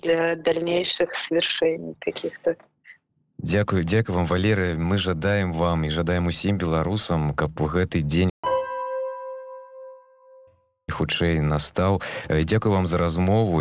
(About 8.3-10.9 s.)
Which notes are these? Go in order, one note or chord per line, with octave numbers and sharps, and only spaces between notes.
C5 B5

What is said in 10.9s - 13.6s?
хутчэй настаў дзякую вам за размову